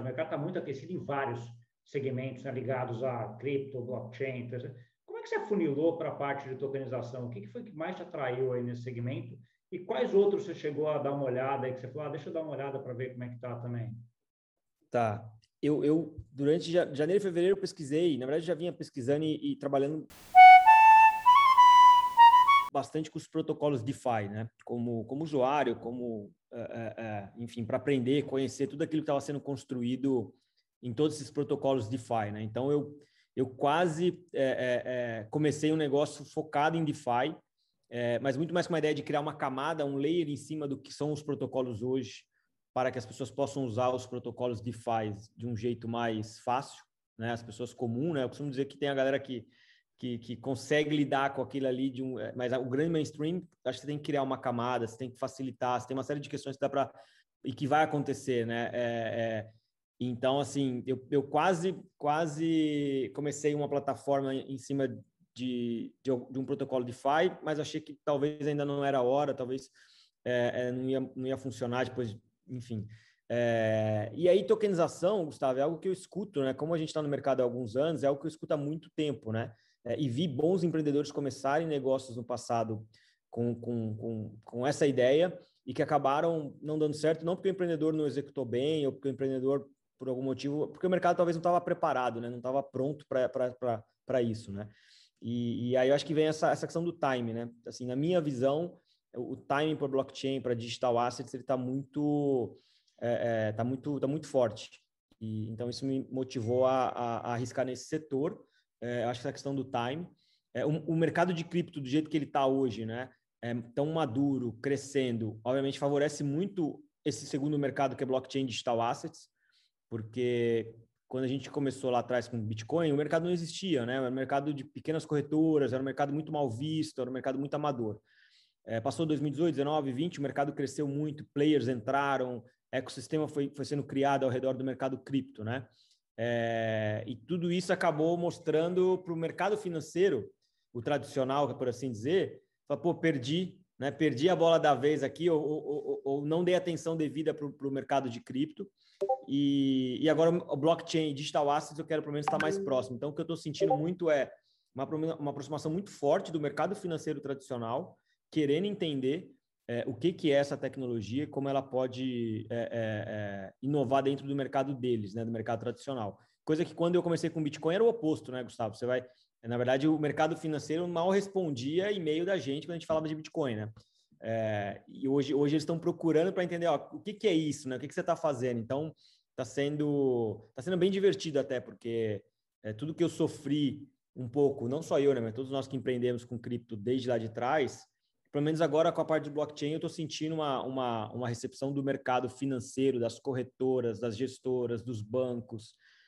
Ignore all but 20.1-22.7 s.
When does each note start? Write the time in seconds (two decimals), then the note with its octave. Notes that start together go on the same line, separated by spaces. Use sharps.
20.35 F#5
20.66 A5
21.26 B5
21.35 C#6
21.45 C6
21.57 B5
22.17 A#5
22.31 B5
22.47 C#6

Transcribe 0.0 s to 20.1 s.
O mercado está muito aquecido em vários segmentos né, ligados a cripto, blockchain. Como é que você afunilou para a parte de tokenização? O que, que foi que mais te atraiu aí nesse segmento? E quais outros você chegou a dar uma olhada aí que você falou, ah, deixa eu dar uma olhada para ver como é que tá também? Tá. Eu, eu, durante janeiro e fevereiro, pesquisei, na verdade, já vinha pesquisando e, e trabalhando